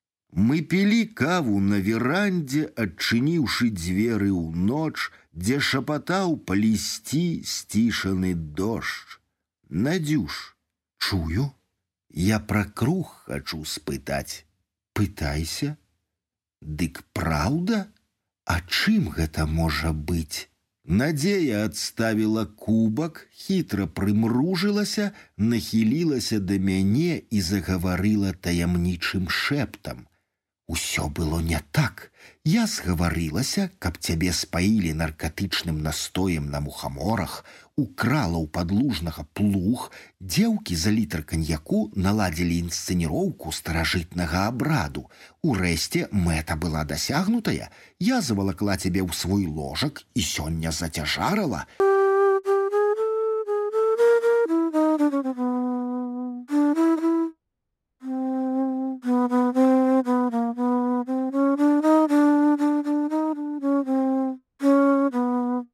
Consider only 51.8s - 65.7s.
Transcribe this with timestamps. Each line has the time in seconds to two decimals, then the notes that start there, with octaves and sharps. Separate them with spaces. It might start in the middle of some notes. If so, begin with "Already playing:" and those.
Already playing: G4
52.45 G4
52.71 G#4
52.96 A4
53.46 G#4
53.72 A4
53.97 A#4
54.22 A#4
54.48 E4
54.73 D#4
54.98 D4
55.11 C#4
55.23 C4
55.36 B3
56.50 D4
56.75 E4
56.97 D#4
57.01 E4
58.02 C4
59.04 B3
59.30 B3
59.54 C4
60.05 B3
60.31 A#3
60.56 B3
61.07 C4
61.32 C#4
61.57 D4
61.82 D#4
62.09 D4
62.58 D4
62.84 D4
63.10 D#4
63.35 D4
63.61 C#4
63.86 C4
64.61 C#4
65.12 B3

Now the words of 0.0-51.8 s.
Мы пілі каву на верандзе, адчыніўшы дзверы ў ноч, дзе шапатаў палісці сцішаны дождж. Надзюш, чую, я пра круг хачу спытаць. Пытайся, Дык праўда? А чым гэта можа быць? Надзея адставіла кубак, хітра прымружылася, нахілілася да мяне і загаварыла таямнічым шэптам. Усё было не так. Я сгаварылася, каб цябе спаілі наркатычным настоем на мухаморах, украла ў падлужнага плуг, дзеўкі за літр каньяку наладзілі інсцэніроўку старажытнага абраду. Урэшце мэта была дасягнутая, я завалакла цябе ў свой ложак і сёння зацяжарала.